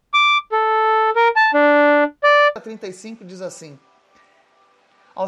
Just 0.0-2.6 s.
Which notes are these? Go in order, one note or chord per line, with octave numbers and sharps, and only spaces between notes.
D6
A4
A#4
A5
D4
D5